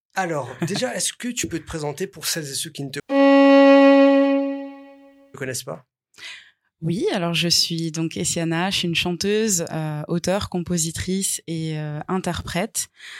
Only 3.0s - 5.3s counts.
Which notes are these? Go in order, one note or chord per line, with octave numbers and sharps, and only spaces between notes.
C#4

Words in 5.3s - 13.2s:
connaissent pas? Oui, alors je suis donc Essiana, je suis une chanteuse, euh, auteure, compositrice et euh, interprète.